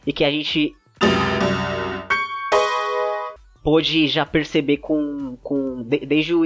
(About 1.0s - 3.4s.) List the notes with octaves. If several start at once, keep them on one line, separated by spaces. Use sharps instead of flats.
C#2 F#2 C3 D#6 A6 F7
C2 F#2
C#6 G6 C#7
G#4 B4 D#5 C6 C#6